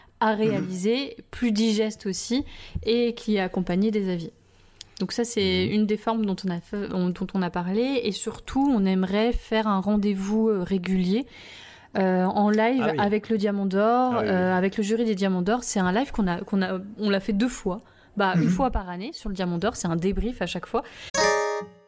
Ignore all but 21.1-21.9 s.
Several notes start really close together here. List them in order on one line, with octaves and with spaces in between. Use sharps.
C#5 D#4 G#4 D5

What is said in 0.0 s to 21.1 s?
à réaliser, plus digeste aussi, et qui est accompagnée des avis. Donc ça, c'est Mhm. une des formes dont on, a fait- dont on a parlé. Et surtout, on aimerait faire un rendez-vous euh, régulier euh, en live Ah oui. avec le Diamant d'Or, Ah oui, oui. euh, avec le jury des Diamants d'Or. C'est un live qu'on a, qu'on a, on l'a fait deux fois. Bah, une Mhm. fois par année sur le Diamant d'Or, c'est un débrief à chaque fois.